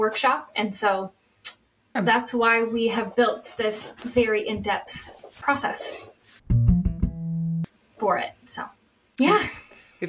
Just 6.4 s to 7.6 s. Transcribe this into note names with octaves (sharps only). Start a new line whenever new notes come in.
A#2
F3
E3
E3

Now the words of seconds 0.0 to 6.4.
workshop. And so that's why we have built this very in depth process